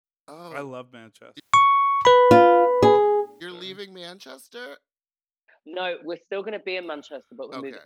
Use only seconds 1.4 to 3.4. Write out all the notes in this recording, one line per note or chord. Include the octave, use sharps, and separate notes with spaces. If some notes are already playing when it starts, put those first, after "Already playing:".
C#6
B4 B5
F4
G#4